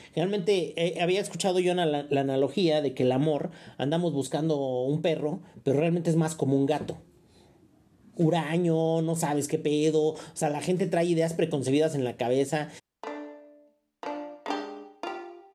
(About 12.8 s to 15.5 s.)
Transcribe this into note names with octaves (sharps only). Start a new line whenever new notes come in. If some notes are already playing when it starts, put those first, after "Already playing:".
A3 D4
F3 D4
G#3 D4 G4
F4 G4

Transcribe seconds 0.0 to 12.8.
Realmente eh, había escuchado yo la analogía de que el amor andamos buscando un perro, pero realmente es más como un gato huraño, no sabes qué pedo, o sea, la gente trae ideas preconcebidas en la cabeza,